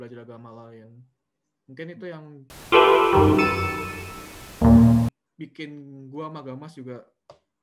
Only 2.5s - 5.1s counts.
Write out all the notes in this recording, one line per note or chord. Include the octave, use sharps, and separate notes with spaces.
F4 G4 A4 B4 E5
F#2 D#3 G3
E6 A6 C#7 D#7
D#2 A#2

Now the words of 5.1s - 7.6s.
bikin gue sama Gamas juga